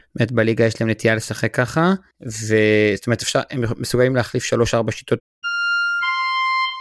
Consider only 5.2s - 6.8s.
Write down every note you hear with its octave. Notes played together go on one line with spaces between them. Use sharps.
F6
C6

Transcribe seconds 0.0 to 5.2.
באמת בליגה יש להם נטייה לשחק ככה וזאת אומרת אפשר הם מסוגלים להחליף 3-4 שיטות